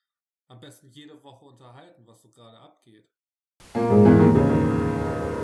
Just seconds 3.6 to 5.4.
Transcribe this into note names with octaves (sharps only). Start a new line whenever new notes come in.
A#2 A#3
G#2 G#3
E2 E3
D#2 D#3
C#2 C#3
D#3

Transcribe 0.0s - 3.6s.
am besten jede Woche unterhalten, was so gerade abgeht.